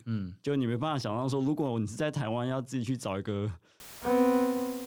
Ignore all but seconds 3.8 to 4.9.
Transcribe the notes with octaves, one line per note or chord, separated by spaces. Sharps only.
B3 C4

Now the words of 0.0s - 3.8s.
嗯，就你没办法想象说，如果你是在台湾要自己去找一个，